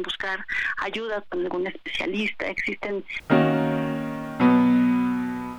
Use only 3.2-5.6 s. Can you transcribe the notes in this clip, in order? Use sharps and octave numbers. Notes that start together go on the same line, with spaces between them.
D#3 A#3 C#4 F#4
B2 F#3 B3